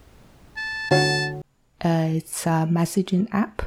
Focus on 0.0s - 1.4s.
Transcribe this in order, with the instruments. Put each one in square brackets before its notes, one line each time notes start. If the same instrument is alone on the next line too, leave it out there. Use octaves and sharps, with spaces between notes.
[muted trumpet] A5
[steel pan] D3 F#4 C#5 [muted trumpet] A5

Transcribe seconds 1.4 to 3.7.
Uh, it's a messaging app.